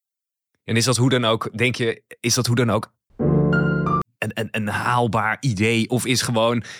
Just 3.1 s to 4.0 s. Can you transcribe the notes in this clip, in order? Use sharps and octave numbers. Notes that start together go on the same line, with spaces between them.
D2 D3 F3
F6
D6